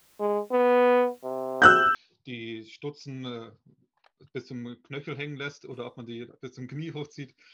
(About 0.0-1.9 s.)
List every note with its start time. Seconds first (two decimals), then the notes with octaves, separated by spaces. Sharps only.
0.20 G#3
0.52 B3
1.24 C3
1.62 E6 F#6 G6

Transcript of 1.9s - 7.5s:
die Stutzen äh, bis zum Knöchel hängen lässt oder ob man die bis zum Knie hochzieht.